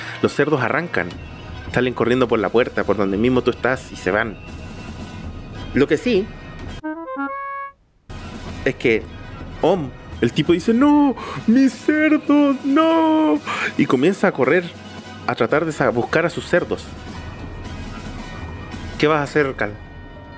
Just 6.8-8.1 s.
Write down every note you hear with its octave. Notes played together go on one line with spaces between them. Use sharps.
D#4
E4
C5
C#4
C#5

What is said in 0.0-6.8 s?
Los cerdos arrancan, salen corriendo por la puerta, por donde mismo tú estás y se van. Lo que sí